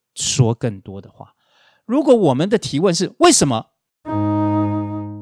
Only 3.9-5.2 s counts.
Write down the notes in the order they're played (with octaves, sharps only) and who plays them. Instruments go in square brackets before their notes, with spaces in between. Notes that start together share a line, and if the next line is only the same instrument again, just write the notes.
[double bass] G#2 D#4